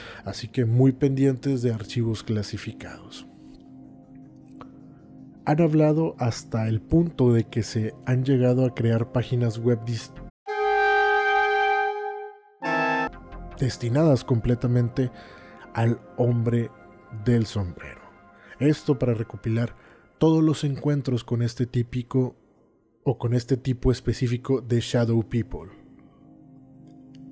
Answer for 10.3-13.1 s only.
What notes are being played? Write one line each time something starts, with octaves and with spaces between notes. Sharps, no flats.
G#4 G5
D#3 E3 C4 E5 G#5 A5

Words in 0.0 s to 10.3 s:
Así que muy pendientes de archivos clasificados. Han hablado hasta el punto de que se han llegado a crear páginas web